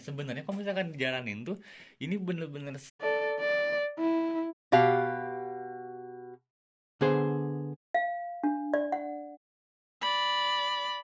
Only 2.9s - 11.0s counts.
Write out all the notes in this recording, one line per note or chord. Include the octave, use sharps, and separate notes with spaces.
A4 D5
D5
E4
B2 F#4 G4 F5
D3 B3 G#4 C5
F5
D4
D5
F#5
D5 B5